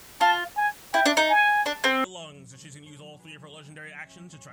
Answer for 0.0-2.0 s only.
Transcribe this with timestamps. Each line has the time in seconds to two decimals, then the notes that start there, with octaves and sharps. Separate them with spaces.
0.21 F4 A5
0.57 G#5
0.94 E4 G5
1.06 D4
1.17 D#4
1.30 G#5
1.66 D4
1.84 C4